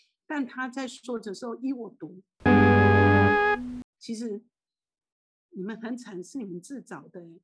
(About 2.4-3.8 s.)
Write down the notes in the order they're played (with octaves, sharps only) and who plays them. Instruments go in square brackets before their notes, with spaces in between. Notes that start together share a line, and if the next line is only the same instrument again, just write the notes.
[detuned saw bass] G2 [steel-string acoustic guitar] G#3 D4 [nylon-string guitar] B3 [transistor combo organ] G#4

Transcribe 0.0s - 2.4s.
但他在说的时候，依我读，